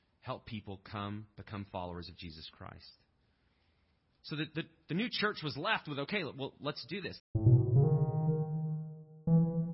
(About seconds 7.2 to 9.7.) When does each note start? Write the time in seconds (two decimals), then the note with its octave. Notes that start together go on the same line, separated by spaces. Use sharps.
7.35 A2
7.46 B2
7.76 C#3
7.83 D#3
9.27 E3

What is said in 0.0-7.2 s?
help people come become followers of Jesus Christ. So the, the, the new church was left with, okay, well, let's do this.